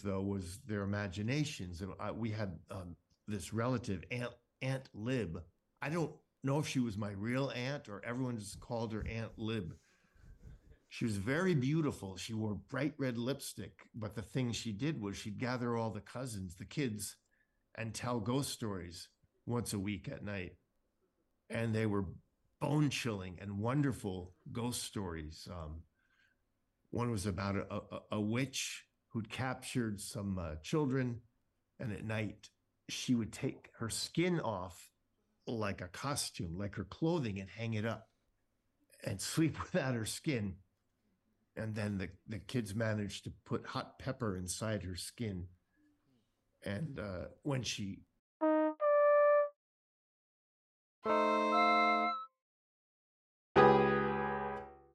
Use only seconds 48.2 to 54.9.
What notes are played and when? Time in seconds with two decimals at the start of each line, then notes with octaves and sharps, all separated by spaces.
48.42 D#4
48.82 D5
51.06 A3 D#4 C5 E6
51.52 F5 E6
53.56 C#2 G4 G#4 B4 D#6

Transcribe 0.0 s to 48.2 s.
though, was their imaginations. And I, we had um, this relative, Aunt Aunt Lib. I don't know if she was my real aunt or everyone just called her Aunt Lib. She was very beautiful. She wore bright red lipstick, but the thing she did was she'd gather all the cousins, the kids, and tell ghost stories once a week at night. And they were bone chilling and wonderful ghost stories. Um, one was about a, a, a witch who'd captured some uh, children, and at night she would take her skin off like a costume, like her clothing, and hang it up and sleep without her skin. And then the, the kids managed to put hot pepper inside her skin. And uh, when she